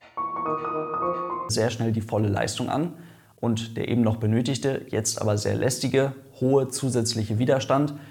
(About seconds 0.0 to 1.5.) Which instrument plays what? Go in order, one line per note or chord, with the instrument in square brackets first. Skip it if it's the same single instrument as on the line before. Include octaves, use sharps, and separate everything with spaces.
[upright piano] C#6
C#6
[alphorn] D#3 [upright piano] D#6
[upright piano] D#6
[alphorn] D#3
[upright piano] D#6
[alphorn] F3 [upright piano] C#6
[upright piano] C6